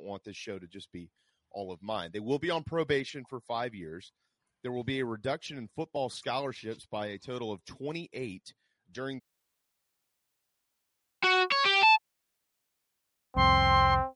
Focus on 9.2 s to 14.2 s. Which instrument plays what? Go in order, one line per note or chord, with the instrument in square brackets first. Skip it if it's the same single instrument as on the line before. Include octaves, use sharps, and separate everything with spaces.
[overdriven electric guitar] F#4
C#5
G4
A5
[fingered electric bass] C2 F2 [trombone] C4 [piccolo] C6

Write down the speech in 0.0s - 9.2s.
want this show to just be all of mine. They will be on probation for five years. There will be a reduction in football scholarships by a total of 28 during